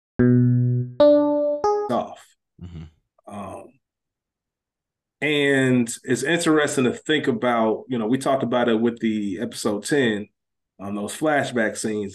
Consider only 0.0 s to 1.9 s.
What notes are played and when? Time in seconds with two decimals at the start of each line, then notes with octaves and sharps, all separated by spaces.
0.19 B2
1.00 D4
1.64 G#4